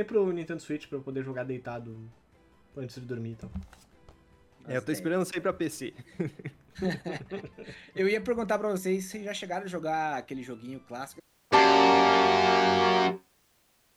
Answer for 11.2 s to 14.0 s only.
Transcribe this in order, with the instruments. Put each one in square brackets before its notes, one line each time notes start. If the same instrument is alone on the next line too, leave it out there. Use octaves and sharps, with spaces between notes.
[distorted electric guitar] F#2 [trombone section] A#3 [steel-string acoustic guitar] G4 D5 A5